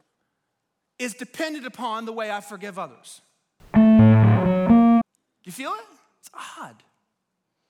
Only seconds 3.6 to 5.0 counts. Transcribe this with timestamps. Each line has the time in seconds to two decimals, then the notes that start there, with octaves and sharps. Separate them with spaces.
3.76 A3
3.99 A2
4.22 F#3
4.45 F#3
4.70 A#3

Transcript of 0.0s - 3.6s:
is dependent upon the way I forgive others.